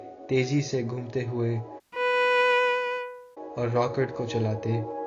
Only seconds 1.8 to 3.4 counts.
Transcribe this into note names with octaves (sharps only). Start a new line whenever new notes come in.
B4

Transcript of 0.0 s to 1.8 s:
तेज़ी से घूमते हुए